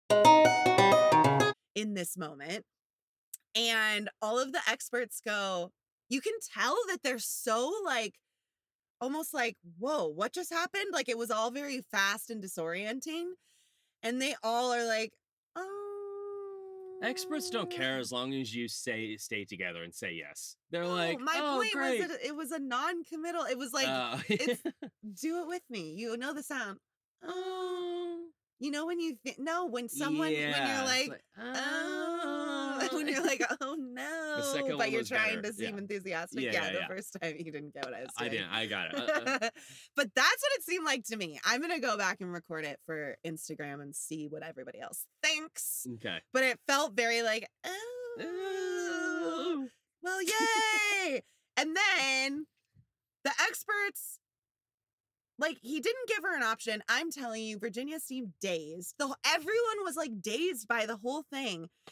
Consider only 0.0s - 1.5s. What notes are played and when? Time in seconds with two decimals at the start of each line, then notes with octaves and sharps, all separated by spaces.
0.10 G#3
0.25 D#4
0.45 F#5
0.66 F#4
0.78 G3
0.92 D#5
1.12 D#3
1.24 C#3
1.40 G#4